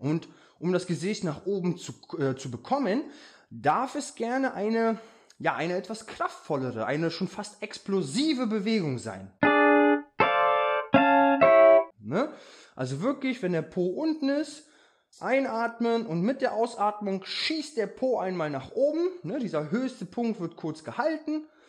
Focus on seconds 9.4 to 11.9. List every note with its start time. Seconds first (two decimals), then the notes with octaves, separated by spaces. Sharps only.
9.43 D4 G#4 D5
10.20 A4 C5 D5 F5
10.94 C#4 F5 A5
11.41 E4 G4 C#5 E5